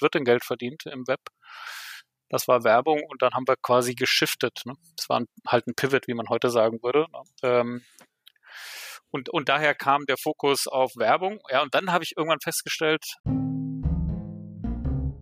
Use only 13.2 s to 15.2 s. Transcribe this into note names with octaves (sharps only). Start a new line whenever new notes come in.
A#2 D#3 C4
F1 C#2 D#3 F3
G#2 E3
A#1 A#3
D1 C#2 C3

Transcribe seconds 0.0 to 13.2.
wird denn Geld verdient im Web? Das war Werbung und dann haben wir quasi geschiftet. Ne? Das war halt ein Pivot, wie man heute sagen würde. Ne? Ähm, und, und daher kam der Fokus auf Werbung. Ja, und dann habe ich irgendwann festgestellt,